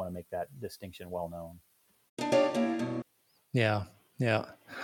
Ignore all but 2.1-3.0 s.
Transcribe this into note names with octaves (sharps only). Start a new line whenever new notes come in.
D4 D#4
D4 D#4 F4 G4 C#5 D5
A#3 E4
G2 B2